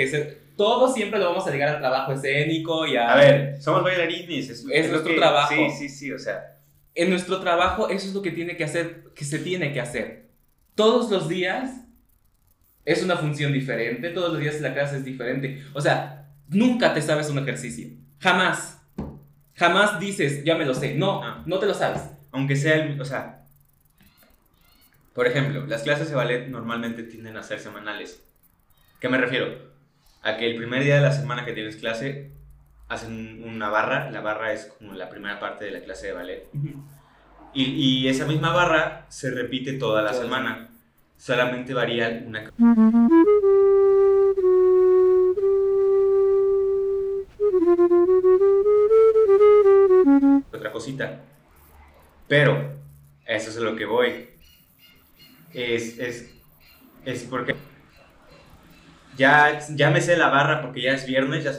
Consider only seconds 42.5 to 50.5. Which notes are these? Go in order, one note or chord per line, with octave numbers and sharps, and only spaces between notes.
A#3
A3
A#3
E4
G#4
G4
G4
F#4
G#4
G4
G#4
F#4
E4
F4
F4
F4
F#4
F#4
G4
G#4
A4
A4
G4
G#4
G4
F#4
C#4
C#4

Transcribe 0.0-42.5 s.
es todo siempre lo vamos a ligar al trabajo escénico y a... A ver, somos bailarines. Es, Es nuestro que- trabajo. Sí, sí, sí, o sea. en nuestro trabajo eso es lo que tiene que hacer, que se tiene que hacer. Todos los días es una función diferente, todos los días la clase es diferente. O sea, nunca te sabes un ejercicio. Jamás. Jamás dices, ya me lo sé. No, Ah. no te lo sabes. Aunque sea el. O sea. Por ejemplo, las clases de ballet normalmente tienden a ser semanales. ¿Qué me refiero? A que el primer día de la semana que tienes clase hacen una barra. La barra es como la primera parte de la clase de ballet. Y, y esa misma barra se repite toda la Toda semana. Solamente varía una que